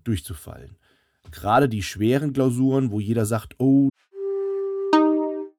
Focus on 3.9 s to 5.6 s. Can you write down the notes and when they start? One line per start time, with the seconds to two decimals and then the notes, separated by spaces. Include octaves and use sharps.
4.13 G4
4.93 D#4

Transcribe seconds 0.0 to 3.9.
durchzufallen. Gerade die schweren Klausuren, wo jeder sagt, oh,